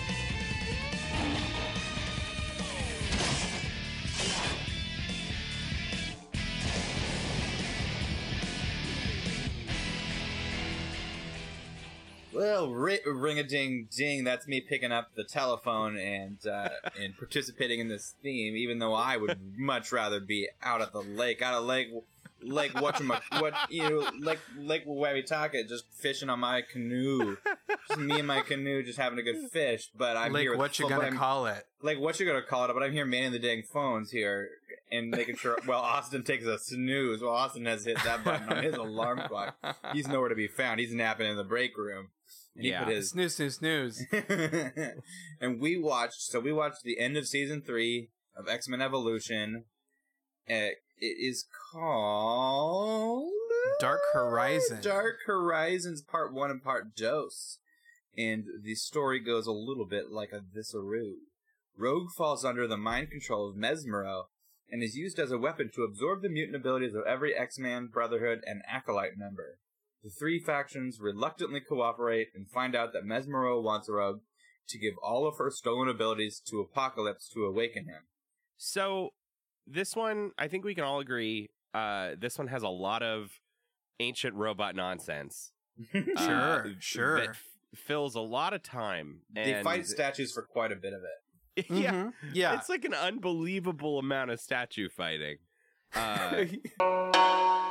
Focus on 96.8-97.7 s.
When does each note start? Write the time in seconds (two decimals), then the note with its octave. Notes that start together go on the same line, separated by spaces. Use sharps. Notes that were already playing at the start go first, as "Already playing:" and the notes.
Already playing: F#3
97.14 F#3